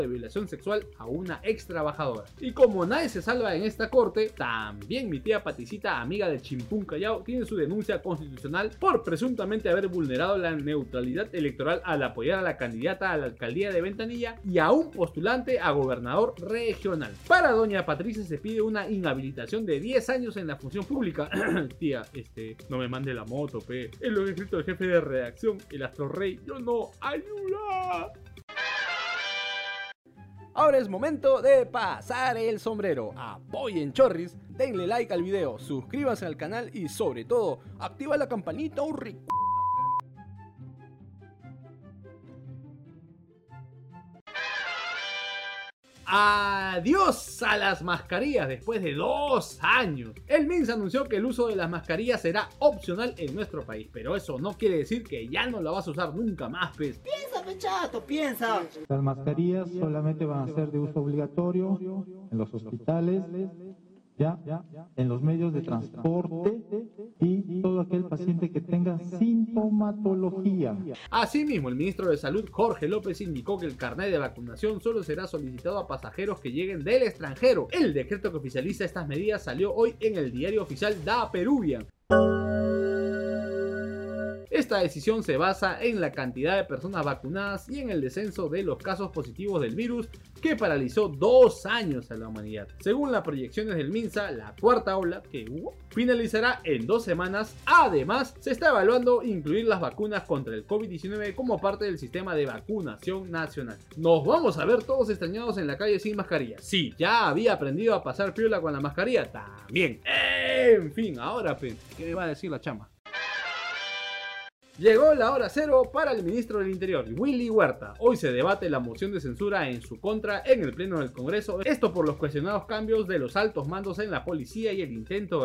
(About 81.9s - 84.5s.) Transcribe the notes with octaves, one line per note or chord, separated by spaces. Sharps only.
F#2 A3 G4 C#5 D#5 F#6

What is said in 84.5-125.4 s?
Esta decisión se basa en la cantidad de personas vacunadas y en el descenso de los casos positivos del virus que paralizó dos años a la humanidad. Según las proyecciones del MINSA, la cuarta ola, que hubo, finalizará en dos semanas. Además, se está evaluando incluir las vacunas contra el COVID-19 como parte del sistema de vacunación nacional. Nos vamos a ver todos extrañados en la calle sin mascarilla. Sí, ya había aprendido a pasar piola con la mascarilla, también. En fin, ahora, ¿qué va a decir la chama? Llegó la hora cero para el ministro del Interior, Willy Huerta. Hoy se debate la moción de censura en su contra en el Pleno del Congreso. Esto por los cuestionados cambios de los altos mandos en la policía y el intento